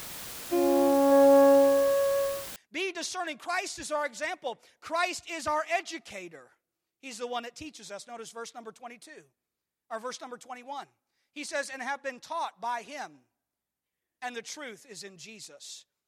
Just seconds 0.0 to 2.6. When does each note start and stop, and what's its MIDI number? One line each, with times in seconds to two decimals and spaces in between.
0.52 1.94 61
0.52 0.95 65
1.12 2.42 73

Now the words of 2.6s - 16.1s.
Be discerning. Christ is our example, Christ is our educator. He's the one that teaches us. Notice verse number 22 or verse number 21. He says, and have been taught by him, and the truth is in Jesus.